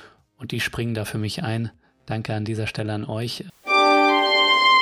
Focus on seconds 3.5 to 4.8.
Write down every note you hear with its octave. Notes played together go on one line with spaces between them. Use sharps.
D4 G4 D6
C6